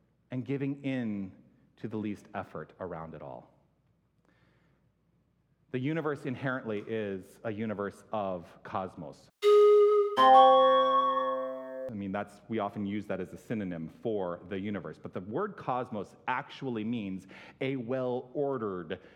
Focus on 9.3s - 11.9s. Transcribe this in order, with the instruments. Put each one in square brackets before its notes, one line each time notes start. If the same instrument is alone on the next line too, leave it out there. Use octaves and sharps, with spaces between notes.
[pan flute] G#4
[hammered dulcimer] C3 [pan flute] C6
[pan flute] C#6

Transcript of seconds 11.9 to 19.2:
I mean, that's, we often use that as a synonym for the universe. But the word cosmos actually means a well ordered